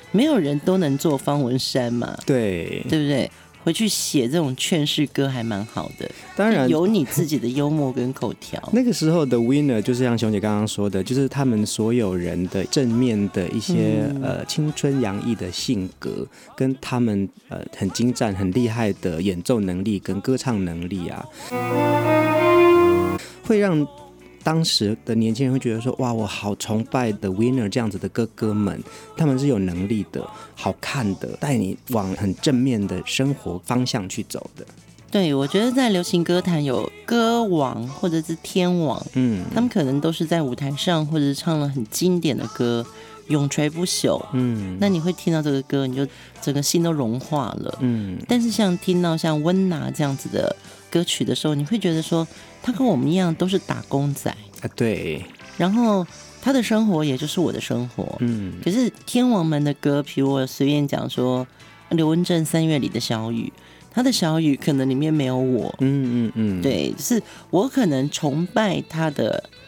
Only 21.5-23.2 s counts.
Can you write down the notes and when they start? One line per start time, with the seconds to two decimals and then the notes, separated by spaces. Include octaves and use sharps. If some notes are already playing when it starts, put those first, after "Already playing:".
Already playing: A#2 F3 B3
21.74 D4
22.05 D#4
22.37 F4
22.70 F#2 D#3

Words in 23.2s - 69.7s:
会让 当时的年轻人会觉得说：哇，我好崇拜的 Winner 这样子的哥哥们，他们是有能力的、好看的，带你往很正面的生活方向去走的。对，我觉得在流行歌坛有歌王或者是天王，嗯，他们可能都是在舞台上或者是唱了很经典的歌，永垂不朽，嗯，那你会听到这个歌，你就整个心都融化了，嗯。但是像听到像温拿这样子的歌曲的时候，你会觉得说他跟我们一样都是打工仔啊，对。然后他的生活也就是我的生活，嗯。可是天王们的歌，比如我随便讲说刘文正《三月里的小雨》。他的小雨可能里面没有我，嗯嗯嗯，对，是我可能崇拜他的